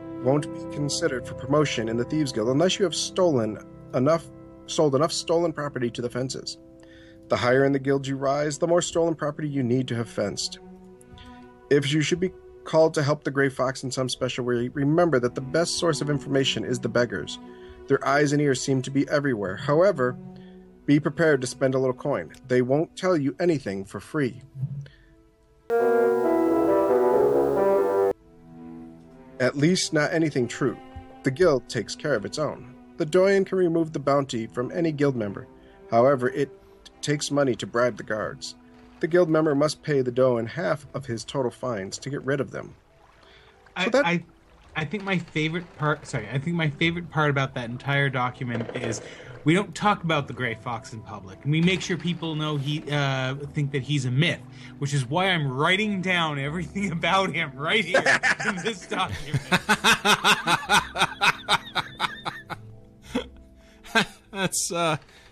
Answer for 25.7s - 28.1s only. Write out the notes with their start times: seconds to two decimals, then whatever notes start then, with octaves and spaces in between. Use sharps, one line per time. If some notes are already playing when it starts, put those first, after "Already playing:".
Already playing: A#3
25.80 B2
26.03 B2
26.24 E4
26.46 C#2
26.68 G3
26.89 B2
27.12 C#2
27.34 C#2
27.56 G3
27.78 G2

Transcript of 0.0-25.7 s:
won't be considered for promotion in the Thieves Guild unless you have stolen enough sold enough stolen property to the fences. The higher in the guild you rise, the more stolen property you need to have fenced. If you should be called to help the Grey Fox in some special way, remember that the best source of information is the beggars. Their eyes and ears seem to be everywhere. However, be prepared to spend a little coin. They won't tell you anything for free.